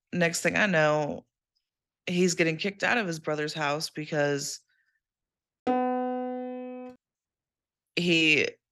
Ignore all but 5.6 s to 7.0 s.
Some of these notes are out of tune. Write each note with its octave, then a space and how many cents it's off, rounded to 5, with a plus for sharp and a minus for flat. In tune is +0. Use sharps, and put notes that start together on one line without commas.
B3 +30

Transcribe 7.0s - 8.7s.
he